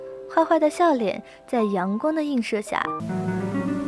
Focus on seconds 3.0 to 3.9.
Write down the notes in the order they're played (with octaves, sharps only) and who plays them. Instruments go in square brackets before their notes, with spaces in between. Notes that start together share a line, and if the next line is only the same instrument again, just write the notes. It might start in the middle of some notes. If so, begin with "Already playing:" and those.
Already playing: [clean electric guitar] A2 E3
F#3
F#3
G3
C#4
D4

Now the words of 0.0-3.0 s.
坏坏的笑脸在阳光的映射下，